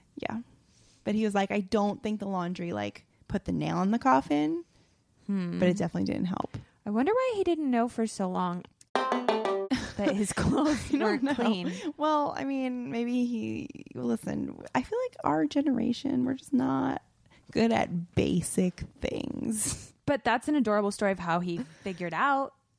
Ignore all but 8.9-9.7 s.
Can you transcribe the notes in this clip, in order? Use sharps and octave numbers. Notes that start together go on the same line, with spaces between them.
C4
B3
A3
G3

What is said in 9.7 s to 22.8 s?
that his clothes weren't know. clean. Well, I mean, maybe he listen, I feel like our generation, we're just not good at basic things. But that's an adorable story of how he figured out